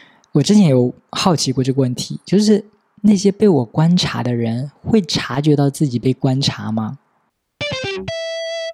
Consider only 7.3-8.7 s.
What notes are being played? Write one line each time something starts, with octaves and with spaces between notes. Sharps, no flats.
D5
C5
G4
E5